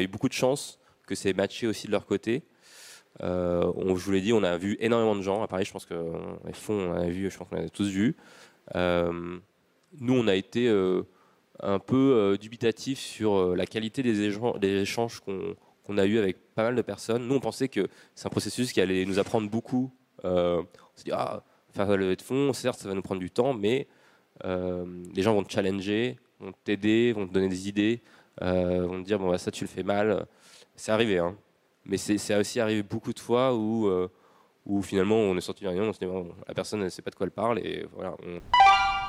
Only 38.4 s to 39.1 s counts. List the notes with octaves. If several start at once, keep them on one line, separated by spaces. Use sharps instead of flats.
B5
G5
D6
F6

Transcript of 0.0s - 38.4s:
eu beaucoup de chance que c'est matché aussi de leur côté. Je vous l'ai dit, on a vu énormément de gens. À Paris, je pense que les on a vu, je pense qu'on a tous. Euh, nous, on a été un peu euh, dubitatif sur euh, la qualité des, échanges- qu'on a eu avec pas mal de personnes. Nous, on pensait que c'est un processus qui allait nous apprendre beaucoup. Euh, on s'est dit, ah, faire la levée de fonds, certes, ça va nous prendre du temps, mais les gens vont te challenger, vont t'aider, vont te donner des idées, vont te dire, bon, bah, ça, tu le fais mal. C'est arrivé, hein. Mais c'est aussi arrivé beaucoup de fois où, finalement on est sorti d'une réunion, on se dit la personne ne sait pas de quoi elle parle et voilà, on